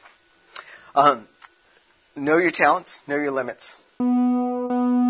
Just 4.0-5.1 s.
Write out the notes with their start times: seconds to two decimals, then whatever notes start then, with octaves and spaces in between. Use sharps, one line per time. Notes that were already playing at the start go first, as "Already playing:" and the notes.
Already playing: B3
4.70 B3